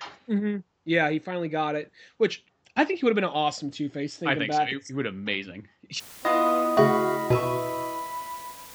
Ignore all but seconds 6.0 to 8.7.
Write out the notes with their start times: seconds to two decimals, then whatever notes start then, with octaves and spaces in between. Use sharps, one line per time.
6.25 B3 E4 F4 B4 D#5 F#5 D#6
6.77 C#3 A3 F#4 F5 B5
7.30 B2 B4 E5 B5 C#6